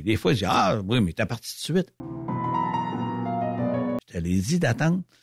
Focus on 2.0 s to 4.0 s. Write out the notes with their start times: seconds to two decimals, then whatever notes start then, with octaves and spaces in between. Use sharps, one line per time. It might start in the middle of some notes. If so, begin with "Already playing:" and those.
Already playing: D2 C3 E3
2.28 E2 B2 F#3 B5
2.44 B5
2.54 A#5
2.63 A5
2.74 A#5
2.92 A#2 F#3 B3
3.25 F5
3.42 D#5
3.58 B2 G#3 B3 D5
3.74 C#5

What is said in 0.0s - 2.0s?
Des fois, ils disent Ah oui, mais t'as parti de suite.